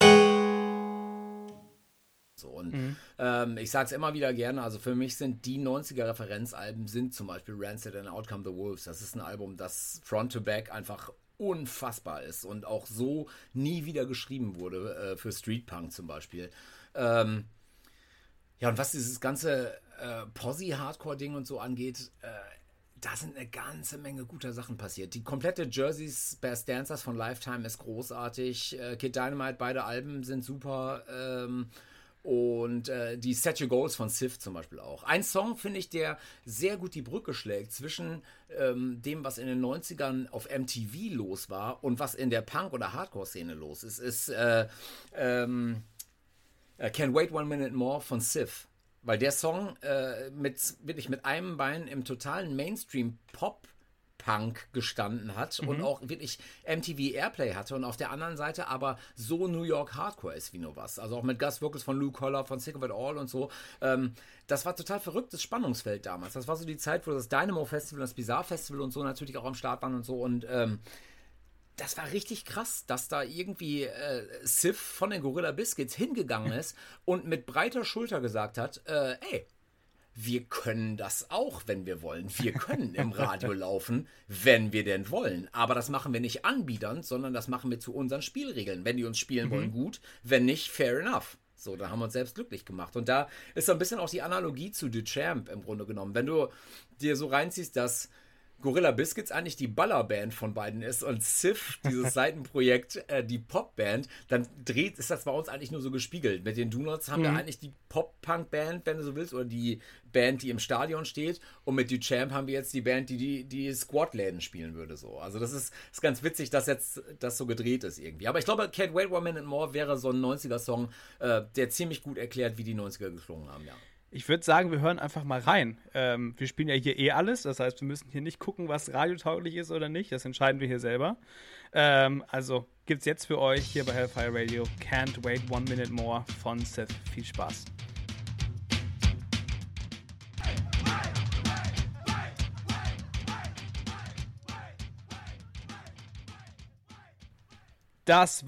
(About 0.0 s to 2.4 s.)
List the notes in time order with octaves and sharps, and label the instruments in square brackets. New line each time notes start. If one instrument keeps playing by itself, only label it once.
[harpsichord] G#3 B4 C#5 F#5 G5